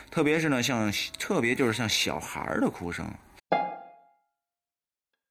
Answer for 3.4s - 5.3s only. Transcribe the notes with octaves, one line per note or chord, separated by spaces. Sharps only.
F5 G#5